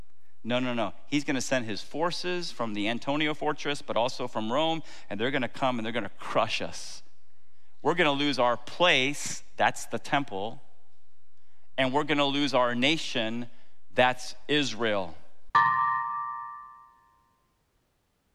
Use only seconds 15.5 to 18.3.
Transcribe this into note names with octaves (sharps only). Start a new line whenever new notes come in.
A#5 C6 D6 A6 A#6